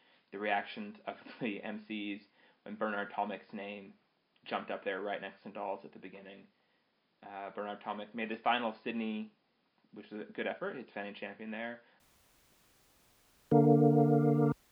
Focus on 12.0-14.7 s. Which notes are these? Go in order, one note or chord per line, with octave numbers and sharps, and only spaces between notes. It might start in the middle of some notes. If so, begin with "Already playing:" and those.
D3 A#3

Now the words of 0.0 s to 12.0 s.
the reactions of the MCs when Bernard Tomic's name jumped up there right next to Nadal's at the beginning. Uh, Bernard Tomic made his final Sydney, which was a good effort. He's defending champion there.